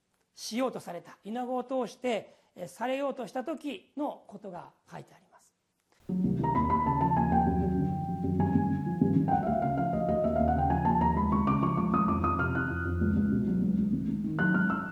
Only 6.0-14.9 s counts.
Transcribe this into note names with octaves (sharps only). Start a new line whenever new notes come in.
F#3
C2
C2 A#5
D#2 B5
D#2 B5
C#3 A5
F3 A5
D#2 G#5
D#2 G5
F#2
F#2
D3
F3
F#2
F#2
G2 G#5
G2
D3
F3
G2
G2
G5
D2 F#5
E5
D2 F5
C#3 F5
F3 F5
D2 D#5
D2 D#5
D#2 E5
D#2 F5
F#5
C#3 G5
F3 G#5
D#2 A5
D#2 A#5
C#2 B5
C#2 C#6
C#3 D6
F3 C#6
C#2 D6
C#2 D#6
F2 D6
F2 D#6
C3 F6
E3 F#6
F2
F2
C#2
C#2
B2
F#3
C#2
C#2
G#2
G#2
D#3
F#3 F#6
G#2 F6
E6